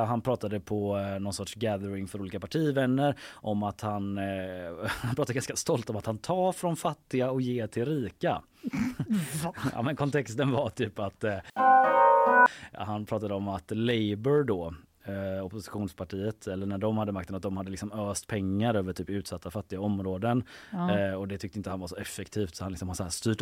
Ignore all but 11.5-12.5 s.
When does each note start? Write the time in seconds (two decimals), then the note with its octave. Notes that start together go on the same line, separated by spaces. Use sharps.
11.56 C4 C5 F#5 G5
11.84 A#4 C5 C#5 D#5
12.26 B3 B4